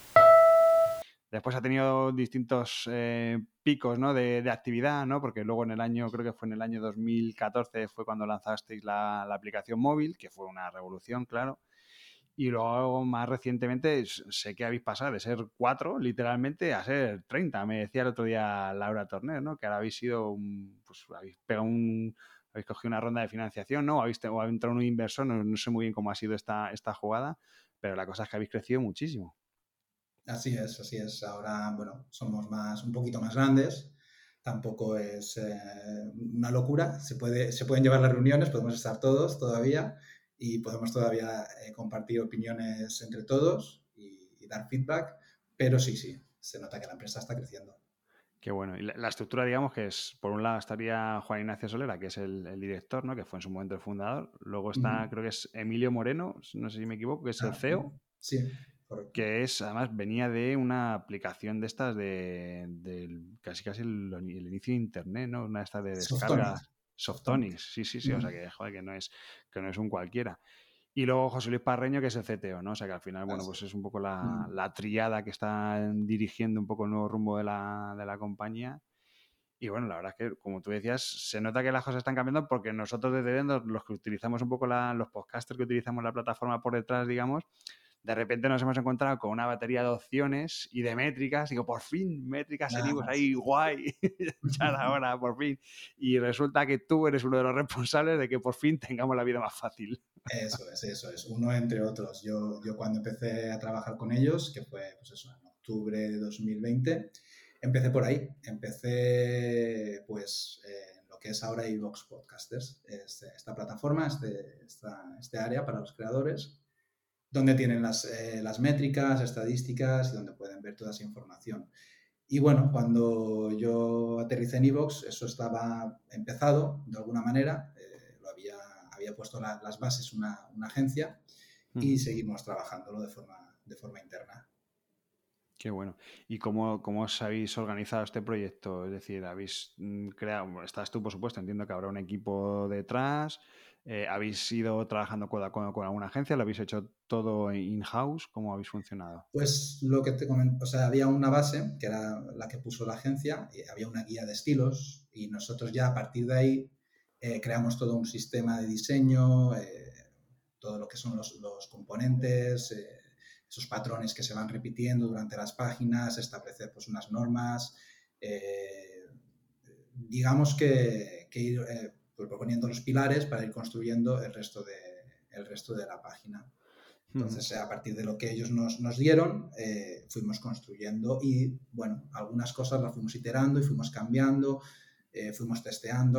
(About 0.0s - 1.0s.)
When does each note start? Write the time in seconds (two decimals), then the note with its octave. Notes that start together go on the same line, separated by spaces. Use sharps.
0.16 E5